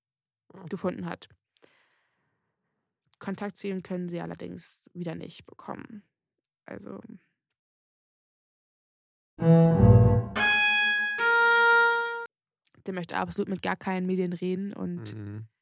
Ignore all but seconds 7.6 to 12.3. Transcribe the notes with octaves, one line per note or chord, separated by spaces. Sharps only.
E3
A#1 G2
G#5
A#4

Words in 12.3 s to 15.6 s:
der möchte absolut mit gar keinen Medien reden und mhm.